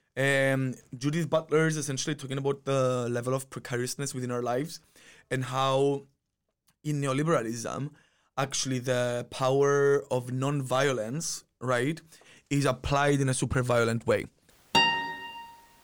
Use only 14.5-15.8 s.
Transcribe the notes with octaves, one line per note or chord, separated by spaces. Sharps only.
A#5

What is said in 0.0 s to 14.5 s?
Um, Judith Butler is essentially talking about the level of precariousness within our lives and how in neoliberalism, actually the power of non-violence, right, is applied in a super violent way.